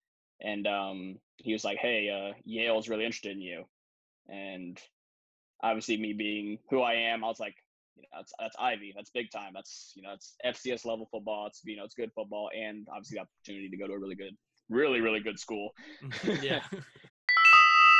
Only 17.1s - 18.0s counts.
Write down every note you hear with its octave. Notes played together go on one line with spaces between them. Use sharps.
B6
E6
E7
D#6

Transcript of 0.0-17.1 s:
And um, he was like, Hey, uh, Yale's really interested in you. And obviously me being who I am, I was like, you know, that's that's Ivy, that's big time. That's you know, that's FCS level football. It's you know, it's good football, and obviously the opportunity to go to a really good, really really good school. yeah.